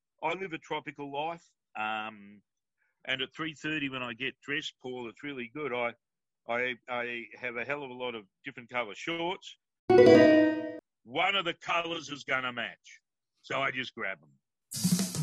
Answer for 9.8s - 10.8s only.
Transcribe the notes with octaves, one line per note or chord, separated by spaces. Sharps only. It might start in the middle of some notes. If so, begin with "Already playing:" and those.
F#4
B4
E4
D#4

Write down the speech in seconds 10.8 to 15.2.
One of the colours is going to match. So I just grab them.